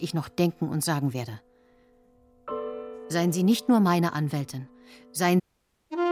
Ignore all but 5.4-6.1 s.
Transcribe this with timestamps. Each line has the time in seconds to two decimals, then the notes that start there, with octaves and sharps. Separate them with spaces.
5.90 D#4
5.96 F4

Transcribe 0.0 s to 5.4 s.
ich noch denken und sagen werde. Seien Sie nicht nur meine Anwältin, seien